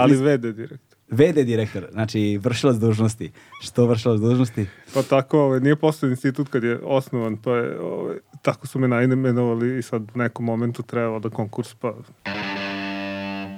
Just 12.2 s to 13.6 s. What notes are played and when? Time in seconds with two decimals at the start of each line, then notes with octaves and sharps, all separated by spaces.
12.27 G2
12.34 G#2
12.43 G2
12.56 G2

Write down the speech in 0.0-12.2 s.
Ali vede direkt. VD direktor, znači vršilac dužnosti. Što vršilac dužnosti? Pa tako, ovaj, nije postao institut kad je osnovan, pa je, ovaj, tako su me naimenovali i sad u nekom momentu trebalo da konkurs, pa...